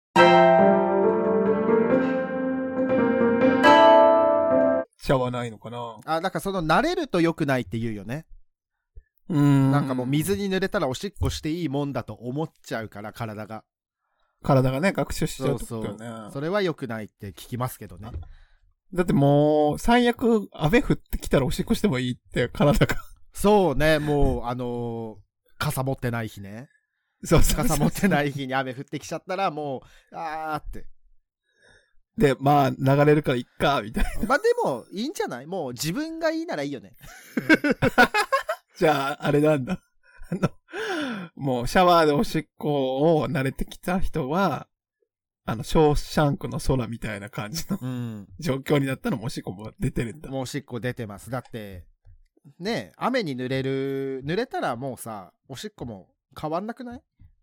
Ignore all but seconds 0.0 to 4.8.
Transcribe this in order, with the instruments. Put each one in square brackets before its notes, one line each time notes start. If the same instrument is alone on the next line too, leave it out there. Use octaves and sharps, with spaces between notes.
[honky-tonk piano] F3 [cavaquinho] C5 E5 G5 A#5
[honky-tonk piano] G3
A3
A3
A3
A#3
C4
C4
C4
A#3
A#3
C4
[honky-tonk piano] D4 [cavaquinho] E4 A4 E5
[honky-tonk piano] C4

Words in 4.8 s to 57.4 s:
ちゃわないのかな？あ、だからその慣れると良くないって言うよね。うんなんかもう水に濡れたらおしっこしていいもんだと思っちゃうから、体が。体がね、学習しちゃそううってこそうとよね。。それは良くないって聞きますけどね。だってもう、最悪、雨降ってきたらおしっこしてもいいって体が。そうね、もう、あのー傘持ってない日ね。そうそうそう傘持ってない日に雨降ってきちゃったらもう、あーって。で、まあ、流れるからいっか、みたいな。まあでも、いいんじゃない？もう自分がいいならいいよね。じゃあ、あれなんだ。あの、もうシャワーでおしっこを慣れてきた人は、あの、ショーシャンクの空みたいな感じのうん。状況になったらもうおしっこも出てるんだ。もうおしっこ出てます。だって、ね雨に濡れる、濡れたらもうさ、おしっこも変わんなくない？